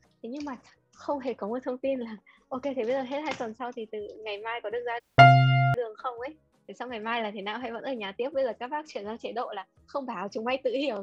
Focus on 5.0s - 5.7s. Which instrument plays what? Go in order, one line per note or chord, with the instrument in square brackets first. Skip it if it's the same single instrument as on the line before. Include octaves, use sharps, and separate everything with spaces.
[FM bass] C3 [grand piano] F5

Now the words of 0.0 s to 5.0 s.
Thế nhưng mà không hề có một thông tin là ok thì bây giờ hết hai tuần sau thì từ ngày mai có được ra